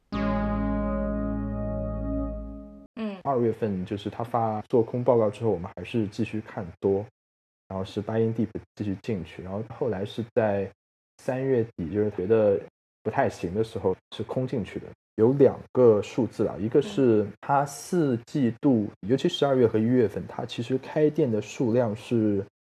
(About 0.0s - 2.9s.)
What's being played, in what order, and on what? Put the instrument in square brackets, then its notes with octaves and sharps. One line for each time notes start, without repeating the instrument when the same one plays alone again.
[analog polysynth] A1 C#4 D#5 [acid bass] G#3